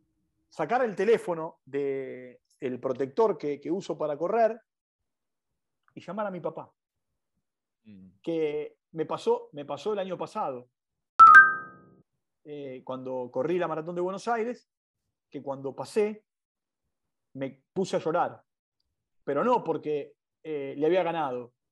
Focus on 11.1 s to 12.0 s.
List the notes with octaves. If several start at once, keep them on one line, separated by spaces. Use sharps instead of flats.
E6
D#6
G6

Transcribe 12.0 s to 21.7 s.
eh, cuando corrí la maratón de Buenos Aires, que cuando pasé me puse a llorar, pero no porque eh, le había ganado,